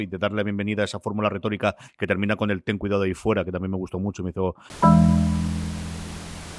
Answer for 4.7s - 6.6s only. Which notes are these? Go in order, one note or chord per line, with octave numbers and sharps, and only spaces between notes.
E2 E3 G#3 B5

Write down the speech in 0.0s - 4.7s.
y de darle la bienvenida a esa fórmula retórica que termina con el ten cuidado ahí fuera, que también me gustó mucho, me hizo